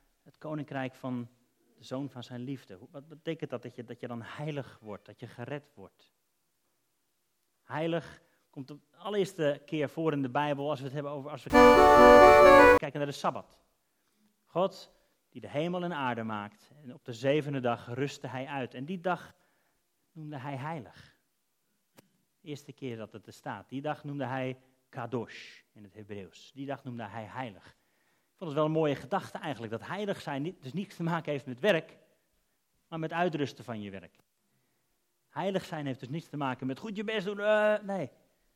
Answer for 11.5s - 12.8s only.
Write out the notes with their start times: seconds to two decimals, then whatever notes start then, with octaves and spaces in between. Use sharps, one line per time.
11.53 B3 D4 D5
11.76 F#4 A4
11.98 B3
12.21 F#4 A4
12.44 D4 C#5
12.58 B4